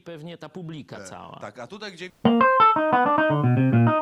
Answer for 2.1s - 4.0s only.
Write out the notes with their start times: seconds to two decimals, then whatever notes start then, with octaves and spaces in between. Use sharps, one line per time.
2.25 A#3
2.41 C5
2.60 A4
2.76 D#4
2.93 B3
3.06 D4
3.18 D#4
3.30 D3
3.44 B2
3.57 C3
3.73 A#2
3.87 D#4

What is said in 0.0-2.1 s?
pewnie ta publika cała. Tak, a tutaj, gdzie